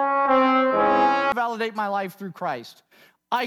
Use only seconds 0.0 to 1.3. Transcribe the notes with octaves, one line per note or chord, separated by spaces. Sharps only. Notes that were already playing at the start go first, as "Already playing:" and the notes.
Already playing: C#4
C4
G#2 E3 G#3 C4 C#4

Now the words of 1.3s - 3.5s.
validate my life through Christ. I